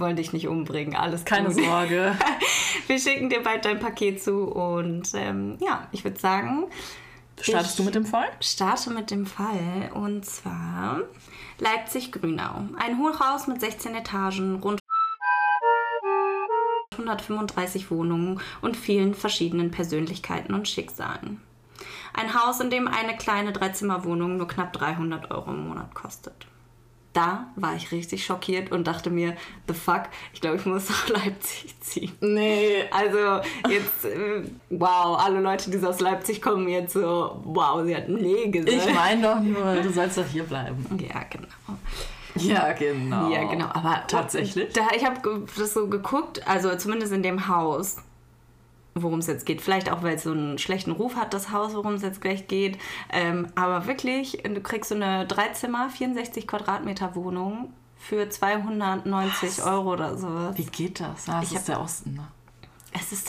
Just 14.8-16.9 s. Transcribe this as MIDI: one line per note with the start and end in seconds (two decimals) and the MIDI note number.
14.90 15.13 88
15.21 15.55 80
15.21 15.55 83
15.21 15.55 91
15.61 15.95 70
15.61 15.95 74
15.61 15.95 82
16.02 16.44 67
16.02 16.44 80
16.02 16.44 81
16.48 16.77 69
16.48 16.77 70
16.48 16.77 82